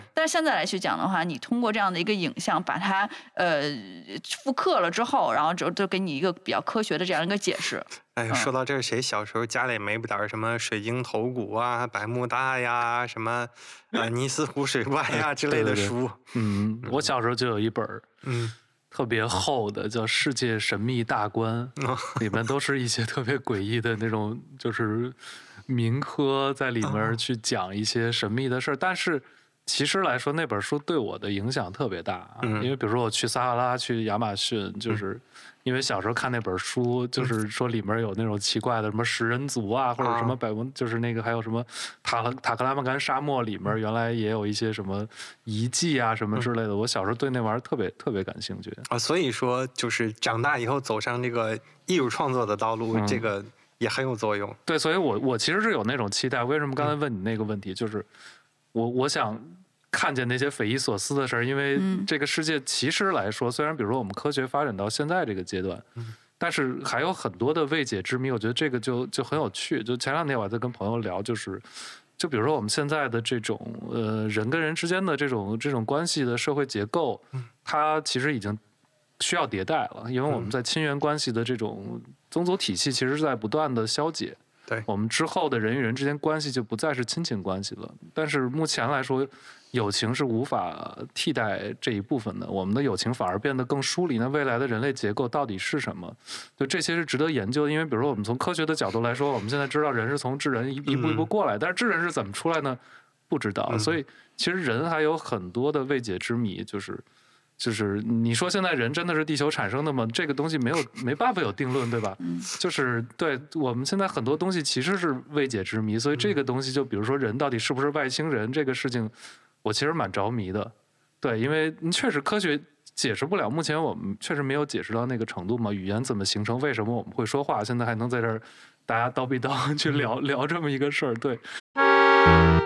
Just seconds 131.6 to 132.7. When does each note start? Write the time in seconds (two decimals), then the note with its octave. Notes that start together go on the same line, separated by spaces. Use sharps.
131.78 C#4 G4 A#4
132.26 E2